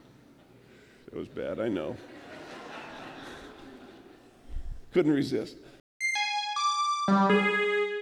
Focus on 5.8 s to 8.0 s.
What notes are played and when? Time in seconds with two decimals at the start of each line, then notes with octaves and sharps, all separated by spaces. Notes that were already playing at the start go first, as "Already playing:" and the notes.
6.01 C7
6.15 G#5
6.56 D6
7.08 G3
7.30 G#4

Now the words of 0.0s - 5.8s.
It was bad, I know. Couldn't resist.